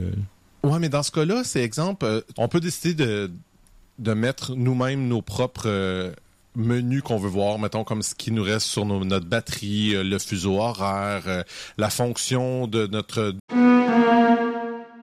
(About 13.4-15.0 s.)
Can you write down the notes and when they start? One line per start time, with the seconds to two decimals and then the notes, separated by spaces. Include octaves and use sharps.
13.53 B3
13.91 A#3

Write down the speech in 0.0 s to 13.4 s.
euh, Ouais, mais dans ce cas-là, c'est exemple, euh, on peut décider de, de mettre nous-mêmes nos propres menus qu'on veut voir, mettons comme ce qui nous reste sur nos- notre batterie, euh, le fuseau horaire, euh, la fonction de notre...